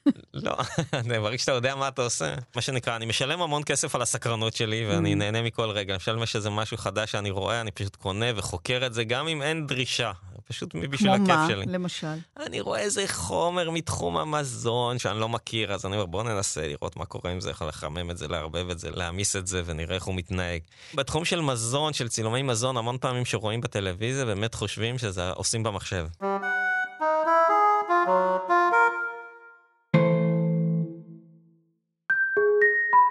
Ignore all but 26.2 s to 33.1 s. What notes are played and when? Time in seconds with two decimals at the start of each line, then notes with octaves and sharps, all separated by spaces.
26.21 G3
26.42 F#5
27.01 D#4
27.26 E4
27.49 G#4
27.89 F4
28.07 F#3
28.49 F4
28.72 A#4
29.94 E3 A3 C5
32.10 G6
32.37 G#4
32.62 A#6
32.93 B5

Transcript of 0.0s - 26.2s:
לא, ברגע שאתה יודע מה אתה עושה, מה שנקרא, אני משלם המון כסף על הסקרנות שלי, ואני mm. נהנה מכל רגע, אני משלם שזה משהו חדש שאני רואה, אני פשוט קונה וחוקר את זה, גם אם אין דרישה. פשוט בשביל הכיף שלי. כמו מה, למשל? אני רואה איזה חומר מתחום המזון שאני לא מכיר, אז אני אומר, בוא ננסה לראות מה קורה עם זה, איך לחמם את זה, לערבב את זה, להעמיס את זה, ונראה איך הוא מתנהג. בתחום של מזון, של צילומי מזון, המון פעמים שרואים בטלוויזיה, באמת חושבים שזה עושים במחשב,